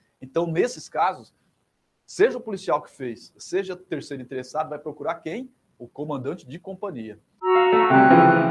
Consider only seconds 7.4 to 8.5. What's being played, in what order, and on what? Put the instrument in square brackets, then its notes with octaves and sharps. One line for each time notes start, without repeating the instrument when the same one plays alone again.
[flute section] F#4 A#5 E6
[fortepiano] F5
A3
[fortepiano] C3 G3 [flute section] C#4 G5 F#6
[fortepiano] C#3 E3 F3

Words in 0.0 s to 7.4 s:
Então, nesses casos, seja o policial que fez, seja o terceiro interessado, vai procurar quem? O comandante de companhia,